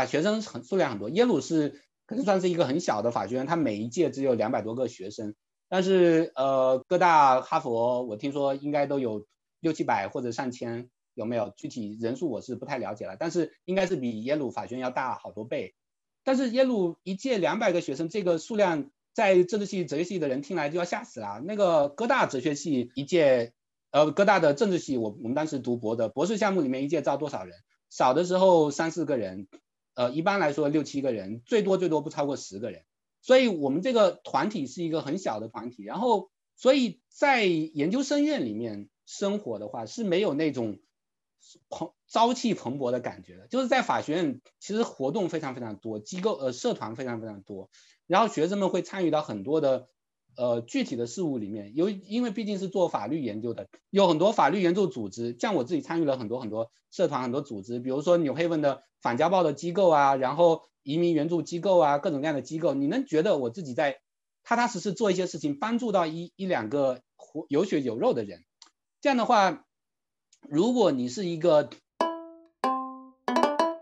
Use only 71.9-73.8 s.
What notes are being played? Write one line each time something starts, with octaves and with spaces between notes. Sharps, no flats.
E4
C4
B3
E4
D4
E4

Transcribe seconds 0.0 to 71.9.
学生很数量很多。耶鲁是可能算是一个很小的法学院，它每一届只有两百多个学生。但是呃，各大哈佛我听说应该都有六七百或者上千，有没有具体人数我是不太了解了。但是应该是比耶鲁法学院要大好多倍。但是耶鲁一届两百个学生，这个数量在政治系、哲学系的人听来就要吓死了。那个哥大哲学系一届，呃，哥大的政治系，我我们当时读博的博士项目里面一届招多少人？少的时候三四个人，呃，一般来说六七个人，最多最多不超过十个人。所以我们这个团体是一个很小的团体，然后所以在研究生院里面生活的话是没有那种蓬朝气蓬勃的感觉的。就是在法学院，其实活动非常非常多，机构呃社团非常非常多，然后学生们会参与到很多的呃具体的事物里面。有因为毕竟是做法律研究的，有很多法律研究组织，像我自己参与了很多很多社团很多组织，比如说纽黑文的反家暴的机构啊，然后。移民援助机构啊，各种各样的机构，你能觉得我自己在踏踏实实做一些事情，帮助到一一两个活有血有肉的人？这样的话，如果你是一个